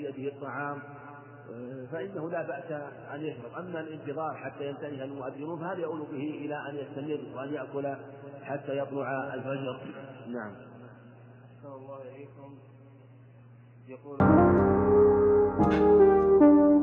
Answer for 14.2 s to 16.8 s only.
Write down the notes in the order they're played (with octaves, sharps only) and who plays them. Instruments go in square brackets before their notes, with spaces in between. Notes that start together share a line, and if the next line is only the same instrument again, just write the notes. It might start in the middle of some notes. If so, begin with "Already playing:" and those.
Already playing: [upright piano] G1 F2 C3 G3
[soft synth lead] D#4
F4
G4
G#4
[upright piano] D#2 D#3 G3 A#3 [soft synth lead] G#4
[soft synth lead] G#4
G4
D4